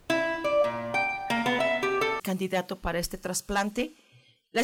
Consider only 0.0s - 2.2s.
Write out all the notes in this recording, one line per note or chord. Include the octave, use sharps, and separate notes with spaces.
E4
D5
A#2
G5
A#3
B3
E5
G4
A4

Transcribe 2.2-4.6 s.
candidato para este trasplante. La